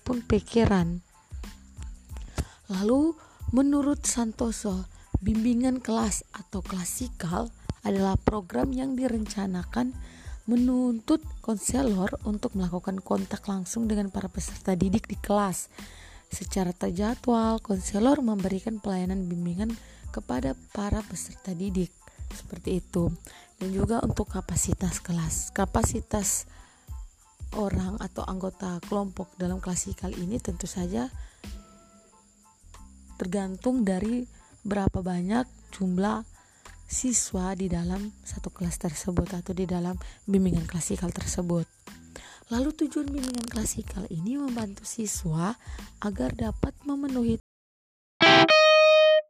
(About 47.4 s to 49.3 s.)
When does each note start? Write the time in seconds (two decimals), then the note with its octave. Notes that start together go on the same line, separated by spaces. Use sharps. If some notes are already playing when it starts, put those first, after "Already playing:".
48.22 E4 G4
48.50 D#5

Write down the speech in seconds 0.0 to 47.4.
pun pikiran. Lalu menurut Santoso, bimbingan kelas atau klasikal adalah program yang direncanakan menuntut konselor untuk melakukan kontak langsung dengan para peserta didik di kelas Secara terjadwal, konselor memberikan pelayanan bimbingan kepada para peserta didik seperti itu. Dan juga untuk kapasitas kelas. Kapasitas orang atau anggota kelompok dalam klasikal ini tentu saja tergantung dari berapa banyak jumlah siswa di dalam satu kelas tersebut atau di dalam bimbingan klasikal tersebut. Lalu tujuan bimbingan klasikal ini membantu siswa agar dapat memenuhi